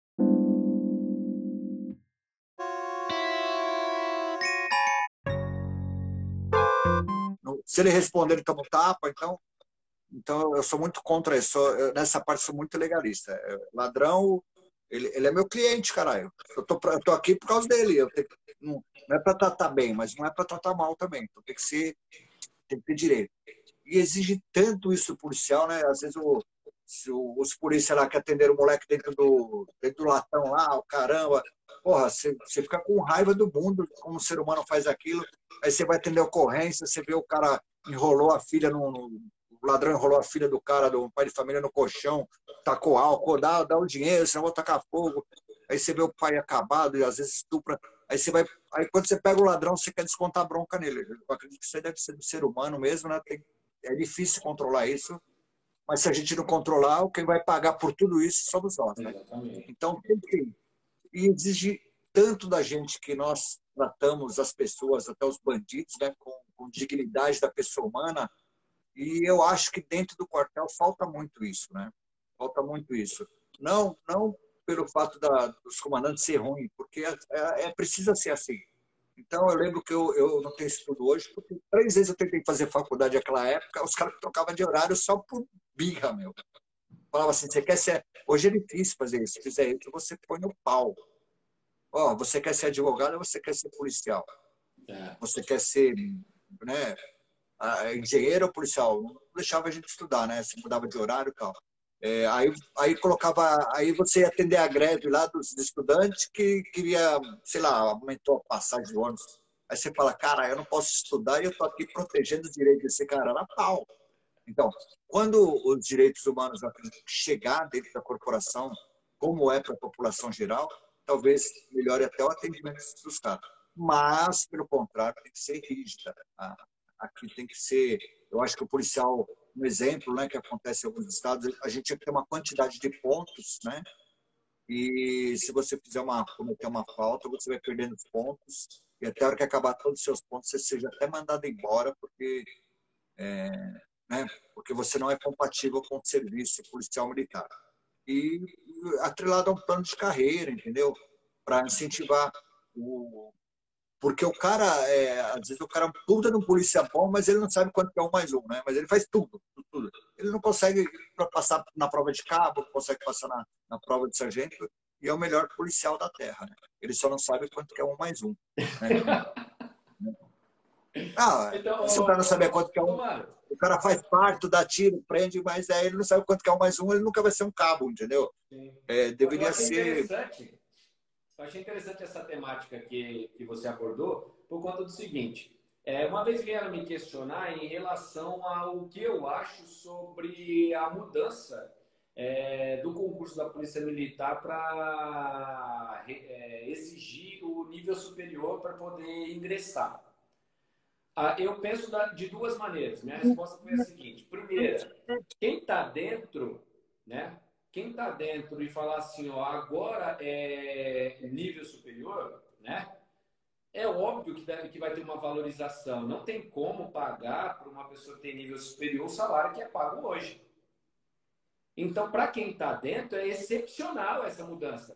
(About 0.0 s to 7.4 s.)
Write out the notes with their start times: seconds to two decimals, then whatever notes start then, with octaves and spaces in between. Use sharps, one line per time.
0.19 G3 G#3 B3 D4 E4 C5
2.59 F4 F#4 C#5
3.10 E4
4.41 A#6 C#7 D#7
4.71 C#5 G#5 A5 B5 A6
4.87 C#7
5.26 F#1 F#2 C#3 C#5 A#6
6.53 A4 B4 C5 F5 G#5 D6
6.85 F2 D#3 F3
7.08 G3 C6